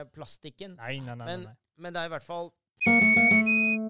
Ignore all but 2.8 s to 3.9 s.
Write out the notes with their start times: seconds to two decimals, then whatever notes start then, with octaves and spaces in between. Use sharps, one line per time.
2.81 D#7
2.86 A#3 C#7
3.01 A3
3.16 A#3
3.31 A3
3.47 D#7